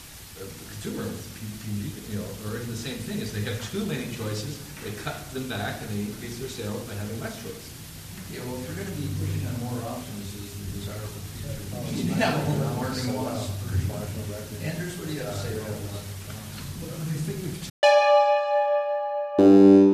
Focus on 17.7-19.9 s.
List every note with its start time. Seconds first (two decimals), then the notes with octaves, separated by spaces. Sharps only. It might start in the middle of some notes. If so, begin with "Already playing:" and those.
17.83 D5 G#5
19.38 G2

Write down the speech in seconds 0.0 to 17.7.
uh, consumers, P&G, you know, are in the same thing. Is they have too many choices, they cut them back, and they increase their sales by having less choice. Yeah, well, if you're going to be pushing on more options, is the desirable future. You need to have a little more nuance. Anders, what do you have to say about I think we've